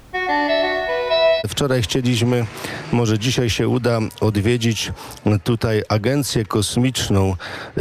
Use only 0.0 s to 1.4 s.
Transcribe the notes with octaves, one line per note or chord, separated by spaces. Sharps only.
F#4
D4
E5
F#4
B4
E5